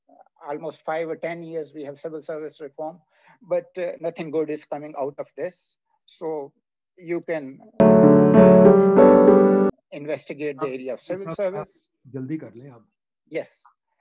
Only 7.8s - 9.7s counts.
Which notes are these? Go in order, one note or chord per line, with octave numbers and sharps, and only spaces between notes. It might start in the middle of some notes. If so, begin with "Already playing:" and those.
Already playing: D3 F#3 A3
D3
F#3 A3
G3
B3 D4 A4 C#5
G3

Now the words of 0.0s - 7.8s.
almost five or 10 years we have civil service reform, but uh, nothing good is coming out of this. So you can